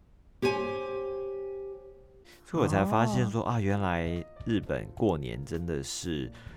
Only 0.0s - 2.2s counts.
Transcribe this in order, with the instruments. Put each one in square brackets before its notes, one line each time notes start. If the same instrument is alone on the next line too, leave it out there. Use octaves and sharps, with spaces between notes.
[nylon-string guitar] G4 C5 C#5 G#5